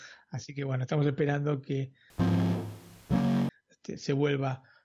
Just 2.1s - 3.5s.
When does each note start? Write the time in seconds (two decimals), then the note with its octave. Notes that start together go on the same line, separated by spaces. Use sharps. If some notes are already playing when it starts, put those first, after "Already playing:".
2.19 G#2 F3 C4
3.10 C#3 F#3 A#3 C#4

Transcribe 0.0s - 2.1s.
Así que bueno, estamos esperando que